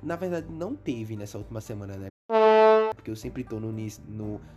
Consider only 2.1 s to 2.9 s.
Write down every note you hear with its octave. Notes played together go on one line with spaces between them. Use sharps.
A3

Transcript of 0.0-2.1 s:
na verdade não teve nessa última semana, né?